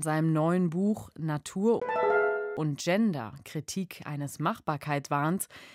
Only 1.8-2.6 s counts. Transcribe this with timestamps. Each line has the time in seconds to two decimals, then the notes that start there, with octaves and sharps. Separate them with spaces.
1.82 B4
1.89 A5
1.96 E5
2.03 G#4
2.10 F5